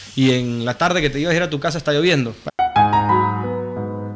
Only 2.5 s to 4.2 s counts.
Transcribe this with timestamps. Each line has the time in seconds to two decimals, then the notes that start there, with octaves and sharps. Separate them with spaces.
2.59 F#5
2.76 G#2 G#5
2.93 A#5
3.09 F#3 B5
3.43 B3
3.76 G#2